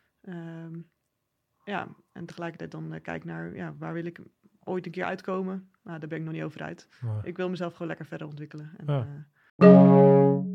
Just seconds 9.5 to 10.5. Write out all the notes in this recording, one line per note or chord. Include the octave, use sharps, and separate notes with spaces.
C#3 F#3 G#4 D#5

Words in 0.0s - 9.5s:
Ehm, ja, en tegelijkertijd dan eh, kijk naar ja, waar wil ik ooit een keer uitkomen. Nou, daar ben ik nog niet over uit. Mooi. Ik wil mezelf gewoon lekker verder ontwikkelen. En Ja. eh,